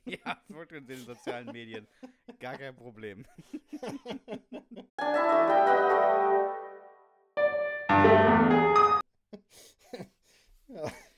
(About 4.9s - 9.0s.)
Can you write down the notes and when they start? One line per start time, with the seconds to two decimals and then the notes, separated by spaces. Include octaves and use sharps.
4.98 D4 G#5
5.14 E4 E5 A5
5.29 A3 D#5
5.47 G3 G5
5.66 B4 D#5 F#5 G5
5.89 G3 A3 A4
7.37 D5
7.89 G2
8.04 A3
8.27 E2
8.51 G#4
8.76 D#6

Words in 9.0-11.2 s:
Ja.